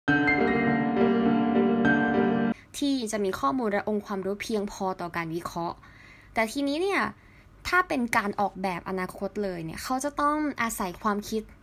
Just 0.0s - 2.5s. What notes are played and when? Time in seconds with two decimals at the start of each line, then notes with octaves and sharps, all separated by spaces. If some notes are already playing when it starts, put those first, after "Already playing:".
0.08 D3 G6
0.27 C7
0.38 G3 A#3
0.47 A#6
0.67 D3
0.96 G3 A#3
1.26 D3
1.55 G3 A#3
1.85 D3 G6
2.14 G3 A#3